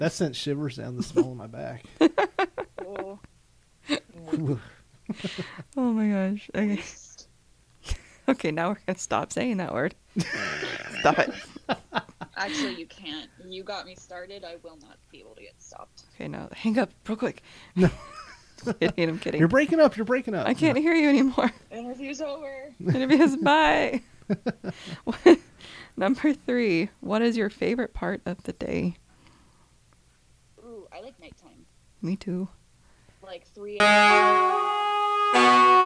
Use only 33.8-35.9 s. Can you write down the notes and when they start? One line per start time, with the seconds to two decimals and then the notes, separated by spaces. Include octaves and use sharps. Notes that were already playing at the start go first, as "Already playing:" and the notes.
Already playing: G#3
34.09 F#4
34.52 G#4
35.34 B2 B3 F#4